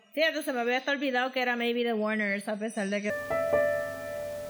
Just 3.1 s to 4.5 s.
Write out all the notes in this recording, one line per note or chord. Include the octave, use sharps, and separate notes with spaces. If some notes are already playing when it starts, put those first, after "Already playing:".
Already playing: D5
E5
D5